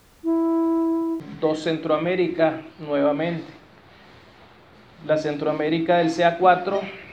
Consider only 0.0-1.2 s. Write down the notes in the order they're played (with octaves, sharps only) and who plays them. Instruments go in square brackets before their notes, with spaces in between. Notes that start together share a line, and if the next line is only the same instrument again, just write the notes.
[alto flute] E4